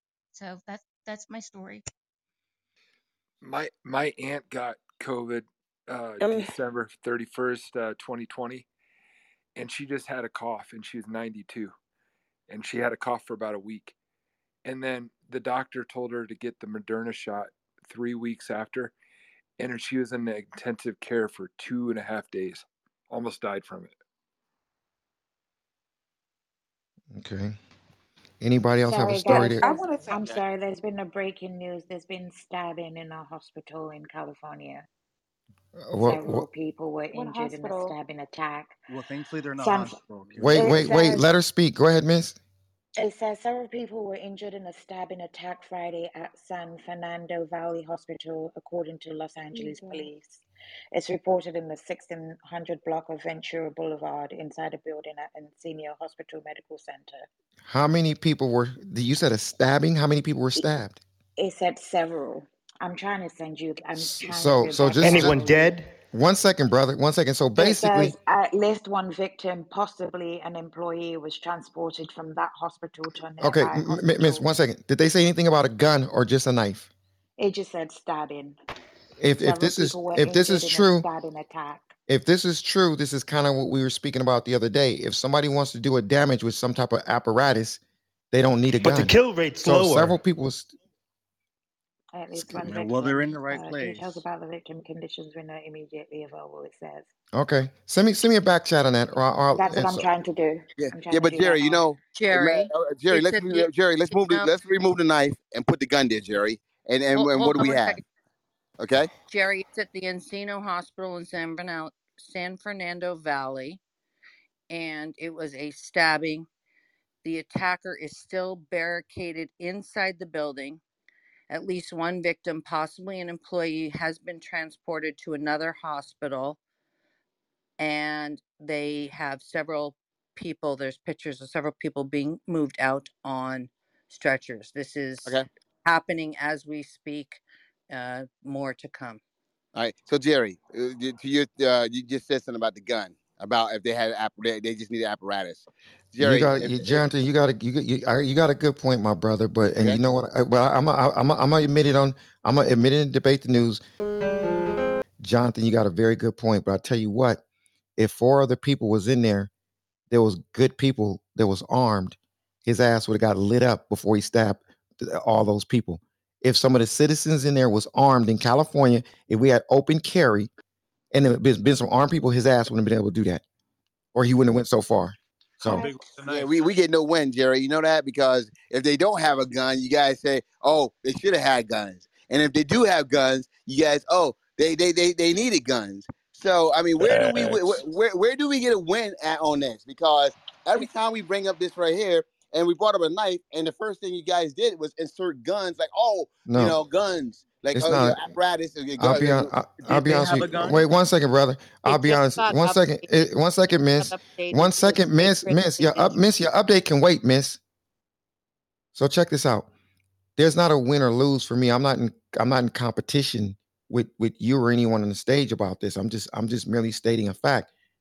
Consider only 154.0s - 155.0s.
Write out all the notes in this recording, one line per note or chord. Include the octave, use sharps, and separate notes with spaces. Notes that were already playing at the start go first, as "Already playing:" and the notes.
Already playing: G#3
G3
F3
G#3
C4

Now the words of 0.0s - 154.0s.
So that's that's my story. my my aunt got COVID uh, Um, December thirty first, uh, twenty twenty, and she just had a cough, and she was ninety two, and she had a cough for about a week, and then the doctor told her to get the Moderna shot three weeks after, and she was in intensive care for two and a half days, almost died from it. Okay. Anybody else have a Sorry, story guys. that I want to. I'm sorry. There's been a breaking news. There's been stabbing in a hospital in California. uh, what, Several what people were what injured in a hospital? stabbing attack. Well, thankfully they're in a San, hospital. Wait, it wait, wait, says let her speak. Go ahead, miss. It says several people were injured in a stabbing attack Friday at San Fernando Valley Hospital, according to Los Angeles Jesus. police. It's reported in the 1600 block of Ventura Boulevard inside a building at Encino Hospital Medical Center. How many people were you said a stabbing? How many people were stabbed? it said several. I'm trying to send you. I'm trying So go so just, the just Anyone dead? One second, brother. One second. So basically, says at least one victim, possibly an employee, was transported from that hospital to another. okay, nearby m- m- miss, one second. Did they say anything about a gun or just a knife? It just said stabbing. If if this is if this is true, stabbing attack. if this is true, this is kind of what we were speaking about the other day. If somebody wants to do a damage with some type of apparatus, they don't need a gun. But the gun. kill rate's So lower. several people was At least one Yeah, well, they're in the right Uh, place. details about the victim conditions were not immediately available. It says. okay. Send me send me a back chat on that. Or, or, That's what I'm so, trying to do. Yeah, yeah, but Jerry, you know, Jerry, uh, Jerry, let's said re- the Jerry, let's move the let's remove the knife and put the gun there, Jerry. And and, Hold, and what do we have? second, Okay. Jerry. It's at the Encino Hospital in San Fernando, San Fernando Valley, and it was a stabbing. The attacker is still barricaded inside the building. At least one victim, possibly an employee, has been transported to another hospital, and they have several people. There's pictures of several people being moved out on stretchers. This is Okay. happening as we speak. Uh, more to come. All right. So Jerry, uh, you- to uh, you just said something about the gun. About if they had app, they, they just need apparatus. you Jerry, got if, you, Jonathan, you got a you got you, you got a good point, my brother. But and you know what? I, well, I'm a, I'm a, I'm gonna admit it on I'm gonna admit it in debate the news,